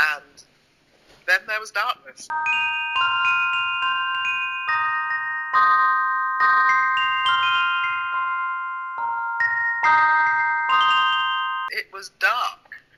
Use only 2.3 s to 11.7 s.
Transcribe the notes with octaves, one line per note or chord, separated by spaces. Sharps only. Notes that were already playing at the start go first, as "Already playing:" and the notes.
Already playing: A#5 D#6 G6
D#7
F7
C6 F7
F6
D#7
F7
C6 G6 F7
F7
D#7
A#5 D#6 G6 A#6
A#6
C6 D#6 G6 A#6
C6 D#6 G6 A#6
C7
F7
C6 F6 G7
D#7
F7
C7
C6 F6
A#5 F6
A#6
A#5 D#6 G6 C7
C7
C6 D#6 G6 F7
G7
F7
G7